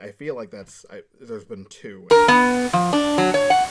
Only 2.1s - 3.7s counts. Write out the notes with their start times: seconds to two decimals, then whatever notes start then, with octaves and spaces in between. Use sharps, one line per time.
2.11 A#4
2.28 B3
2.73 F3
2.93 D4
3.18 F#3
3.34 C#5
3.50 F#5